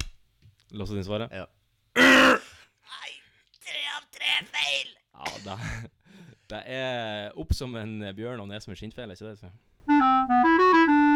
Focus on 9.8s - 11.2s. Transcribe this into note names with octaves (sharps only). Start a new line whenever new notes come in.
D4
C4
B3
E4
F#4
E4
D4